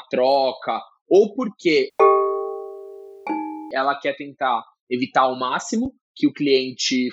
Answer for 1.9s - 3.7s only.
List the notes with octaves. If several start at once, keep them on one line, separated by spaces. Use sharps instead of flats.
G4 A4 D#5 G5
D#4 G#5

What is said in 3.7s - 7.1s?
ela quer tentar evitar ao máximo que o cliente